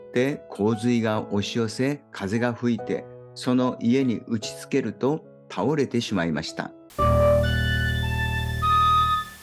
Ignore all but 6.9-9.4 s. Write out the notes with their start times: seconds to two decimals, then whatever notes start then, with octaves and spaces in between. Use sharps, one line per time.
6.98 D#1 D5
7.43 F#6 A6
8.02 A5
8.62 D#6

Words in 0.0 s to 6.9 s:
て洪水が押し寄せ風が吹いてその家に打ちつけると倒れてしまいました